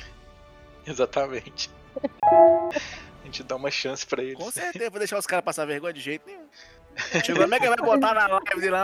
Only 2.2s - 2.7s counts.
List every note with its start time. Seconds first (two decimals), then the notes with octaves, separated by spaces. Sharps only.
2.23 G#5
2.27 E5
2.32 F4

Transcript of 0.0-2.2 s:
Exatamente.